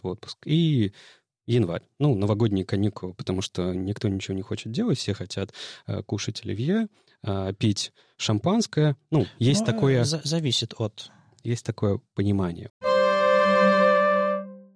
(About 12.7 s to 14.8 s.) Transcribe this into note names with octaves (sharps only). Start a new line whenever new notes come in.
G3 C5 D5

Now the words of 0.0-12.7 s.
в отпуск, и январь, ну, новогодние каникулы, потому что никто ничего не хочет делать, все хотят э, кушать оливье, э, пить шампанское. Ну, есть ну, такое... Зависит от... Есть такое понимание